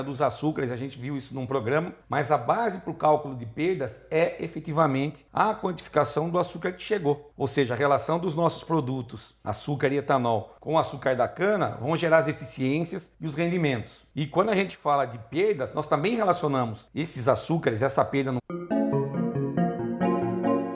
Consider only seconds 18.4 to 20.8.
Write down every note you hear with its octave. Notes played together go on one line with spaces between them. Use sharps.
F3
A3 C#4
C#3
F3 A#3
C#3
F3 A#3
A#2
F#3 A#3 C#4 F4
A#2
F#3 A#3 C#4 F4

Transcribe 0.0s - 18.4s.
dos açúcares, a gente viu isso num programa, mas a base para o cálculo de perdas é efetivamente a quantificação do açúcar que chegou. Ou seja, a relação dos nossos produtos, açúcar e etanol, com o açúcar da cana, vão gerar as eficiências e os rendimentos. E quando a gente fala de perdas, nós também relacionamos esses açúcares, essa perda no